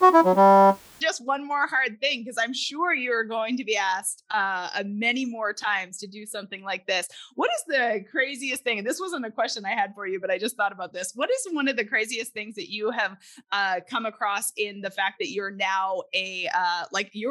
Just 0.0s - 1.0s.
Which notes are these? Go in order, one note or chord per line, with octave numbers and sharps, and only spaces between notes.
F#4
E4
F#3
G3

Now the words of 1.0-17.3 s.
just one more hard thing because I'm sure you're going to be asked uh, many more times to do something like this. What is the craziest thing? And this wasn't a question I had for you, but I just thought about this. What is one of the craziest things that you have uh, come across in the fact that you're now a uh, like you